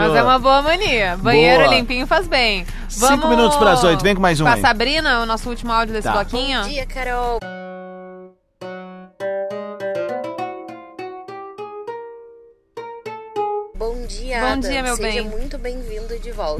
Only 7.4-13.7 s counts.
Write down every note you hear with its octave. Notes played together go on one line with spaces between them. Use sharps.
F#3
F#3
G3
G#3
G3
F3
B3
E4
F#4
F4
F#4
G4
G#4
A#4
A#4
A4
G#4